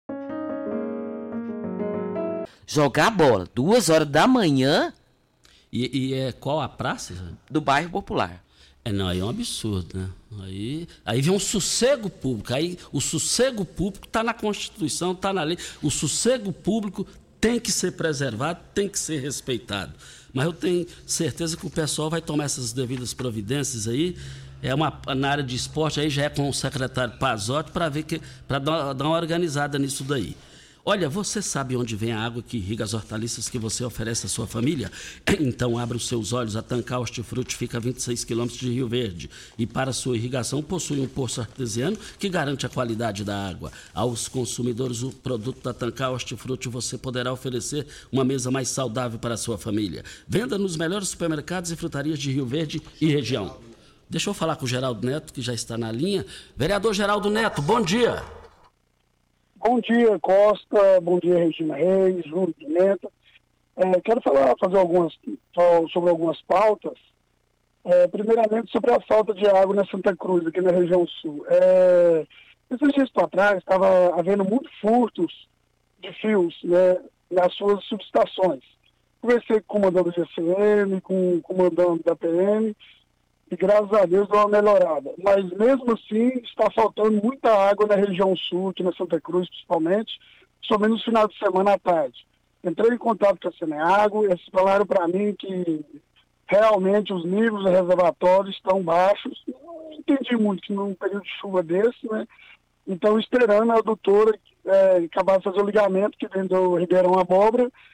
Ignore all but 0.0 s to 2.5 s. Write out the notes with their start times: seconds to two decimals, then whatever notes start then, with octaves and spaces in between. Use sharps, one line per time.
0.09 C#4
0.29 D#4
0.49 C#4
0.66 G#3
0.71 A#3
1.32 A#3
1.48 G#3
1.64 F#3
1.79 G#3
1.94 F#3
2.15 E4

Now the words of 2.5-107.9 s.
jogar bola, duas horas da manhã. E, e é qual a praça? Do bairro Popular. É, não, aí é um absurdo, né? Aí, aí vem um sossego público. Aí o sossego público está na Constituição, está na lei. O sossego público tem que ser preservado, tem que ser respeitado. Mas eu tenho certeza que o pessoal vai tomar essas devidas providências aí. É uma, na área de esporte aí já é com o secretário Pazotti para ver que para dar, dar uma organizada nisso daí. Olha, você sabe onde vem a água que irriga as hortaliças que você oferece à sua família? Então abra os seus olhos. A Tancar Hortifruti fica a 26 quilômetros de Rio Verde e para sua irrigação possui um poço artesiano que garante a qualidade da água. Aos consumidores, o produto da Tancar Hortifruti você poderá oferecer uma mesa mais saudável para a sua família. Venda nos melhores supermercados e frutarias de Rio Verde e região. Deixa eu falar com o Geraldo Neto, que já está na linha. Vereador Geraldo Neto, bom dia. Bom dia, Costa. Bom dia, Regina Reis, Júlio Pimenta. É, quero falar, fazer algumas, sobre algumas pautas. É, primeiramente, sobre a falta de água na Santa Cruz, aqui na região sul. É, esses dias para trás, estava havendo muitos furtos de fios né, nas suas subestações. Conversei com o comandante do GCM, com o comandante da PM, e graças a Deus deu uma melhorada. Mas mesmo assim está faltando muita água na região sul, aqui na Santa Cruz principalmente, somente no final de semana à tarde. Entrei em contato com a Seneago, eles falaram para mim que realmente os níveis do reservatório estão baixos. Não entendi muito num período de chuva desse, né? Então esperando a doutora é, acabar de fazer o ligamento que vem do Ribeirão Abóbora